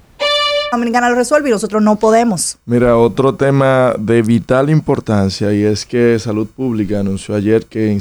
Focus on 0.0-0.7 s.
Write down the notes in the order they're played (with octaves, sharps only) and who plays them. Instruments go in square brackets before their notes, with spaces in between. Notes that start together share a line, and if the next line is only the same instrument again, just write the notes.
[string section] D5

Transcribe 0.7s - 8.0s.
Dominicana lo resuelva y nosotros no podemos. Mira, otro tema de vital importancia y es que Salud Pública anunció ayer que en